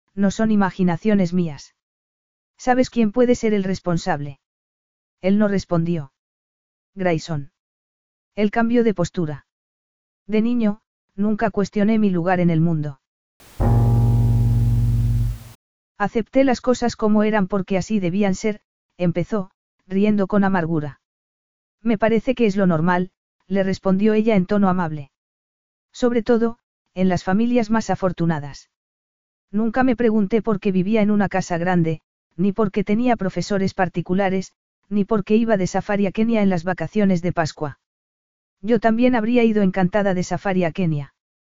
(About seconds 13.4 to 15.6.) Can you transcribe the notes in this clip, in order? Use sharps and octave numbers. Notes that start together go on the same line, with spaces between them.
G1 A#2